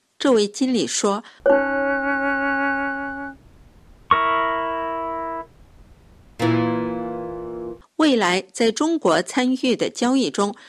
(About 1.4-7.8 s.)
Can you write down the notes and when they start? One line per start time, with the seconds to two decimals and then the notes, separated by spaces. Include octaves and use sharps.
1.46 C#4 D#4 C#5 F#6
4.11 E4 A#4 C#6
6.40 A#2 E3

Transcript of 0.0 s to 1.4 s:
这位经理说